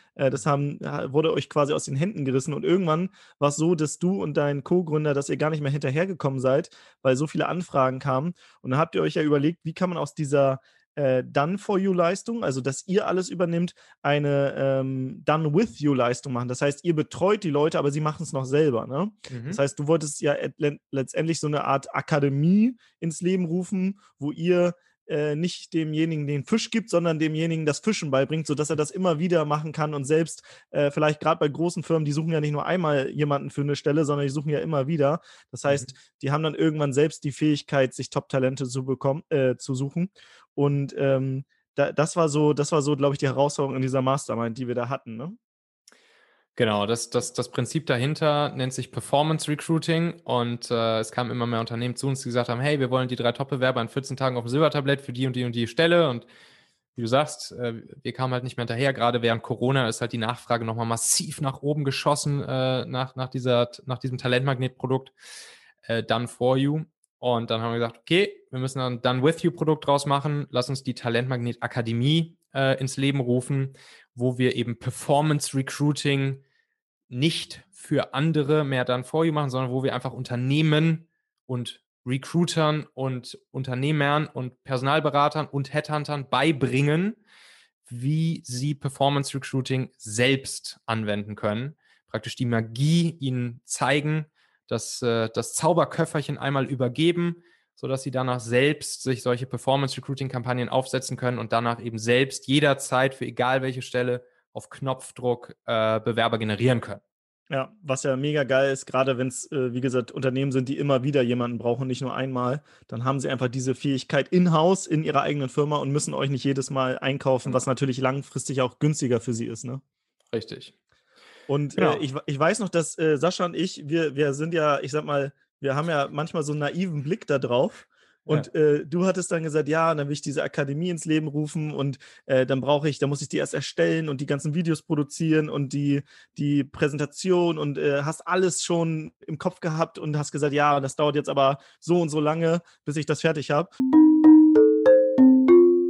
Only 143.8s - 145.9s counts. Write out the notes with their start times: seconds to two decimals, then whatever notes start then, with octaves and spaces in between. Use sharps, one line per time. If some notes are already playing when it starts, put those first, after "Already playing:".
Already playing: C4
143.93 D#4
144.24 D#4
144.55 A4
144.86 C5
145.18 C4
145.48 F4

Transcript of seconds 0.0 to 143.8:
Äh, das haben, wurde euch quasi aus den Händen gerissen. Und irgendwann war es so, dass du und dein Co-Gründer, dass ihr gar nicht mehr hinterhergekommen seid, weil so viele Anfragen kamen. Und dann habt ihr euch ja überlegt, wie kann man aus dieser äh, Done-for-You-Leistung, also dass ihr alles übernimmt, eine ähm, Done-with-You-Leistung machen. Das heißt, ihr betreut die Leute, aber sie machen es noch selber. Ne? Mhm. Das heißt, du wolltest ja letztendlich so eine Art Akademie ins Leben rufen, wo ihr äh, nicht demjenigen den Fisch gibt, sondern demjenigen das Fischen beibringt, sodass er das immer wieder machen kann und selbst äh, vielleicht gerade bei großen Firmen, die suchen ja nicht nur einmal jemanden für eine Stelle, sondern die suchen ja immer wieder. Das heißt, mhm. die haben dann irgendwann selbst die Fähigkeit, sich Top-Talente zu bekommen, äh, zu suchen. Und ähm, da, das war so, das war so, glaube ich, die Herausforderung in dieser Mastermind, die wir da hatten. Ne? Genau, das, das, das Prinzip dahinter nennt sich Performance Recruiting und äh, es kamen immer mehr Unternehmen zu uns, die gesagt haben, hey, wir wollen die drei Top-Bewerber in 14 Tagen auf dem Silbertablett für die und die und die Stelle und wie du sagst, äh, wir kamen halt nicht mehr hinterher. Gerade während Corona ist halt die Nachfrage nochmal massiv nach oben geschossen äh, nach, nach, dieser, nach diesem Talentmagnetprodukt äh, Done for You. Und dann haben wir gesagt, okay, wir müssen ein Done with You Produkt draus machen. Lass uns die Talentmagnet Akademie äh, ins Leben rufen, wo wir eben Performance Recruiting nicht für andere mehr dann for you machen, sondern wo wir einfach Unternehmen und Recruitern und Unternehmern und Personalberatern und Headhuntern beibringen, wie sie Performance Recruiting selbst anwenden können. Praktisch die Magie ihnen zeigen, dass äh, das Zauberköfferchen einmal übergeben, so dass sie danach selbst sich solche Performance Recruiting Kampagnen aufsetzen können und danach eben selbst jederzeit für egal welche Stelle auf Knopfdruck äh, Bewerber generieren können. Ja, was ja mega geil ist, gerade wenn es, äh, wie gesagt, Unternehmen sind, die immer wieder jemanden brauchen, nicht nur einmal, dann haben sie einfach diese Fähigkeit in-house in ihrer eigenen Firma und müssen euch nicht jedes Mal einkaufen, was natürlich langfristig auch günstiger für sie ist, ne? Richtig. Und genau. äh, ich, ich weiß noch, dass äh, Sascha und ich, wir, wir sind ja, ich sag mal, wir haben ja manchmal so einen naiven Blick da drauf. Und ja. äh, du hattest dann gesagt, ja, dann will ich diese Akademie ins Leben rufen und äh, dann brauche ich, dann muss ich die erst erstellen und die ganzen Videos produzieren und die, die Präsentation und äh, hast alles schon im Kopf gehabt und hast gesagt, ja, das dauert jetzt aber so und so lange, bis ich das fertig habe.